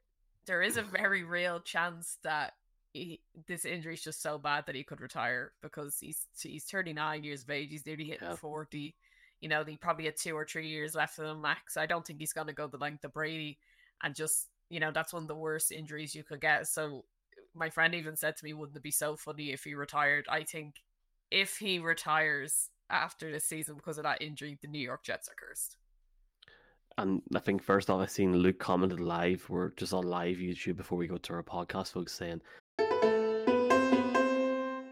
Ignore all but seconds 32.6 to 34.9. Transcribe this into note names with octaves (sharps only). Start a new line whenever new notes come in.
A4
B4
A3 A4
B3 B4
C4 C5
B3 B4
C4 C5